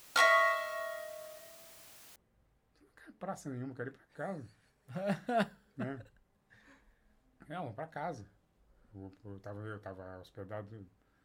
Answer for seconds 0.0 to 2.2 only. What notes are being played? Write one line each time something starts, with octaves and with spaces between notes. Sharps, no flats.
D#5 E5 C#6 F6